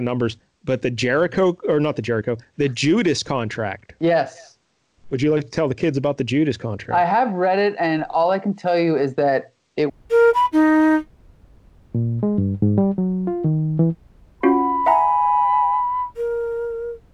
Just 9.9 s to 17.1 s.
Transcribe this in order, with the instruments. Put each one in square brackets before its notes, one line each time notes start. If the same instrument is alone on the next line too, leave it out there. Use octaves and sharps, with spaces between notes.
[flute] A#4
B5
D#4
[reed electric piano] A#2
G#3
G2
G#2
G3
F#3
F4
D#3
E3
[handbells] C#4 F4 F#4 [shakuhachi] F#5 [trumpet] B5
[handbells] E5 F#5 A#5 [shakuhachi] G#5
[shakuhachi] A#4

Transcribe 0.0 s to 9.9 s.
the numbers, but the Jericho or not the Jericho, the Judas contract. yes, Would you like to tell the kids about the Judas contract? I have read it, and all I can tell you is that it